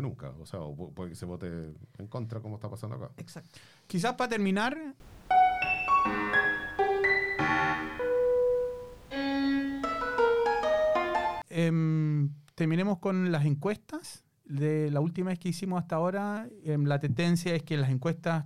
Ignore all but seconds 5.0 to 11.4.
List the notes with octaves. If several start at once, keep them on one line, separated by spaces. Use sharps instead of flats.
F#5
E7
C#6
G#2
G#6
G4
B6
D#2
B4
C#4
E5
B4
A#4
G#5
D#5
F4
A5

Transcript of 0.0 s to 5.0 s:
nunca. O sea, o pu- puede que se vote en contra, como está pasando acá. Exacto. Quizás para terminar,